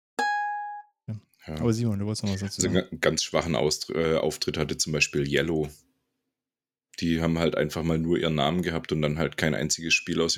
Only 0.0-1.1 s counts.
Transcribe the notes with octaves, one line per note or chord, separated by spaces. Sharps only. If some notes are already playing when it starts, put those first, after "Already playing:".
G#5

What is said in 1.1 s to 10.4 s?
Ne? Ja. Aber Simon, du wolltest noch was dazu sagen. Also einen ganz schwachen Austr äh, Auftritt hatte zum Beispiel Yellow. Die haben halt einfach mal nur ihren Namen gehabt und dann halt kein einziges Spiel aus